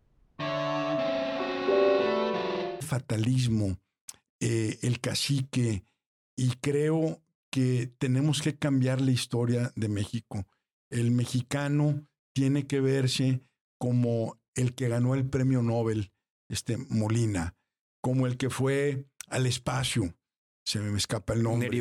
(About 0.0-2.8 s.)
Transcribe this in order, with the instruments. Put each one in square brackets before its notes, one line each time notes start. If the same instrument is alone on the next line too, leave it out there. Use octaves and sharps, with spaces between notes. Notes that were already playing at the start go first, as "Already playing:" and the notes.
[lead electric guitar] D3 [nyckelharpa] C#5 [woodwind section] E5
[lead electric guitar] C4 C#4
[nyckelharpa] F#4
[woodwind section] G2 [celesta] G4 D5
[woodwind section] D3 E3 B4 [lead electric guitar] A3
[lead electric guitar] F#3 F4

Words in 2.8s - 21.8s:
fatalismo, eh, el cacique, y creo que tenemos que cambiar la historia de México. El mexicano tiene que verse como el que ganó el premio Nobel, este Molina, como el que fue al espacio, se me escapa el nombre.